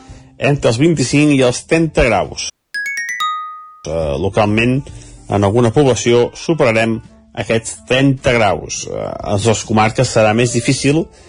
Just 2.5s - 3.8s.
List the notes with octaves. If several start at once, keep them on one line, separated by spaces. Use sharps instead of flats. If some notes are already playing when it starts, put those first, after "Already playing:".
G#6
C#7
A#6
B6
D#6